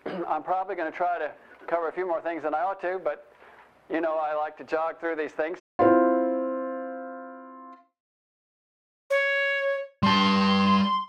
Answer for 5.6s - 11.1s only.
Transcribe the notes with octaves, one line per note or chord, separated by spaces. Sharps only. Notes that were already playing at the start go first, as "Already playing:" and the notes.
C4 E4 F4
C#5
G3 A5 C6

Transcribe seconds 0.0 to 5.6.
I'm probably going to try to cover a few more things than I ought to, but you know I like to jog through these things.